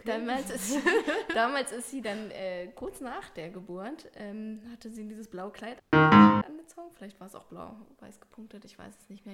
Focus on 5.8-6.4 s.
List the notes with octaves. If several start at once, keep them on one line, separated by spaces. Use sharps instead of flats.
D#3
G#2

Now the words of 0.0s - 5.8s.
Damals ist, damals ist sie dann äh, kurz nach der Geburt, ähm, hatte sie dieses blaue Kleid